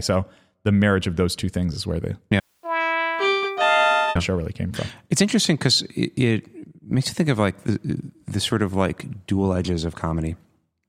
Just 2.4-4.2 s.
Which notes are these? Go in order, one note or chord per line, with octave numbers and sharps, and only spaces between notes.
E4
G4 D6
D#5 F5 A5